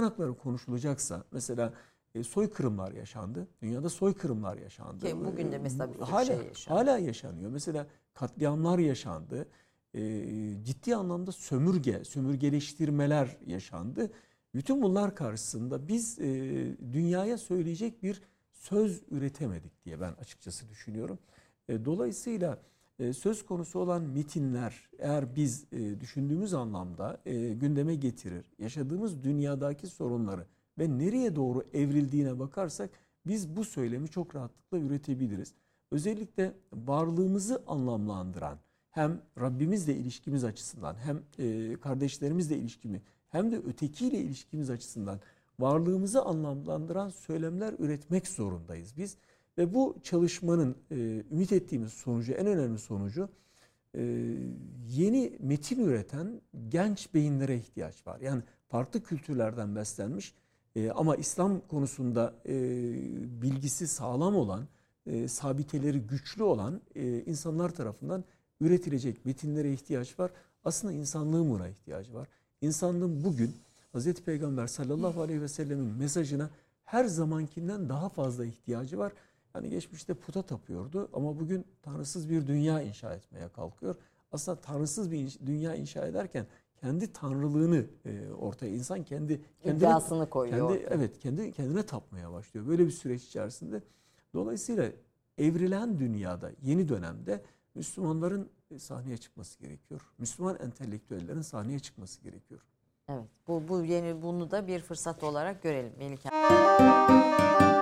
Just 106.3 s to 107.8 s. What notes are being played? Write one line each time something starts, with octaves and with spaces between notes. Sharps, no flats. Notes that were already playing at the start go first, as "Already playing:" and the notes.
Already playing: D#4
D5
F4
G4
C4
D#4
C4 D#4
D5
D4
G4
D4